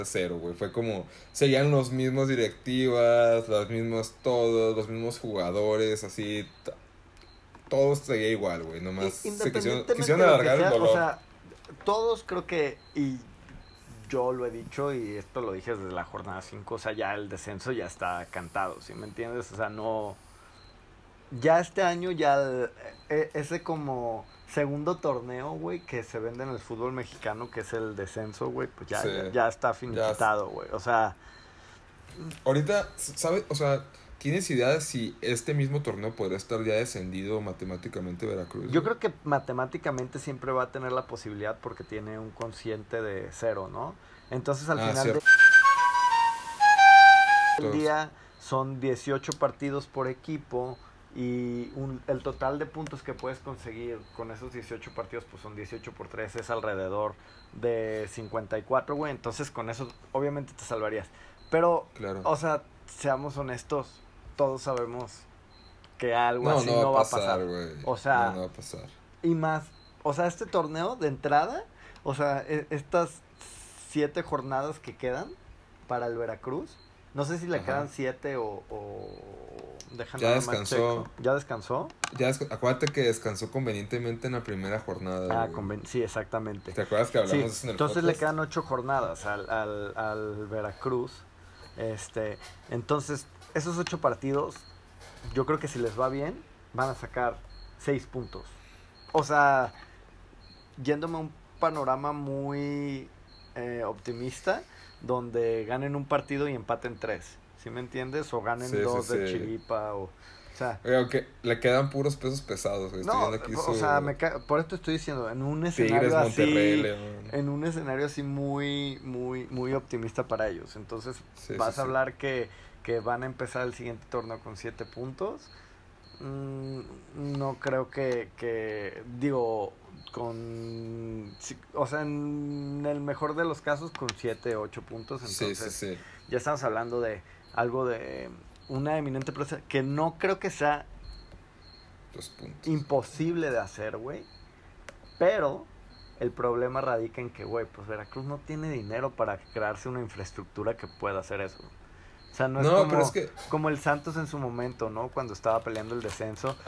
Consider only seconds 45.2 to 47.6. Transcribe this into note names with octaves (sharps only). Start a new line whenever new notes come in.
G6
G6
G6
C#6
B5
B5
A#5
G#5
G5
G#5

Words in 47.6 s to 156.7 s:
del día son 18 partidos por equipo y un- el total de puntos que puedes conseguir con esos 18 partidos pues son 18 por 3, es alrededor de 54, güey. Entonces con eso obviamente te salvarías. Pero, Claro. o sea, seamos honestos, todos sabemos que algo no, así no, va a pasar. O sea, No, no va a pasar. y más, o sea, este torneo de entrada, o sea, e- estas siete jornadas que quedan para el Veracruz, no sé si le Ajá. quedan siete o... o déjame Ya descansó. ¿Ya descansó? Ya, acuérdate que descansó convenientemente en la primera jornada. Ah, sí, exactamente. ¿Te acuerdas que hablamos Sí, de eso en el entonces le quedan ocho jornadas al, al, al Veracruz. Este, entonces, esos ocho partidos, yo creo que si les va bien, van a sacar seis puntos. O sea, yéndome a un panorama muy eh, optimista, donde ganen un partido y empaten tres. ¿Sí me entiendes? O ganen Sí, sí, dos de sí. chiripa o... O sea, Oye, le quedan puros pesos pesados, güey. No, aquí o su sea, me ca- por esto estoy diciendo, en un escenario así, León. en un escenario así muy, muy, muy optimista para ellos. Entonces, Sí, vas sí, a sí. hablar que, que van a empezar el siguiente torneo con siete puntos. Mm, no creo que, que, digo, con, sí, o sea, en el mejor de los casos con siete, ocho puntos. Sí, Entonces, sí, sí. ya estamos hablando de algo de una eminente prosa que no creo que sea Dos puntos. imposible de hacer, güey. Pero el problema radica en que, güey, pues Veracruz no tiene dinero para crearse una infraestructura que pueda hacer eso. O sea, no es, No, como, pero es que- como el Santos en su momento, ¿no? Cuando estaba peleando el descenso.